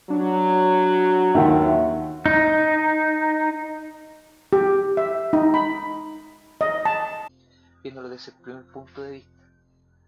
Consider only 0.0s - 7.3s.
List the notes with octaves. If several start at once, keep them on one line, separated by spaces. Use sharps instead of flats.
F#3 D4
D#2 B2 D#3 F#3 F4 E5 F#5
D#4
G4
E5
D#4
B5
D#5
A5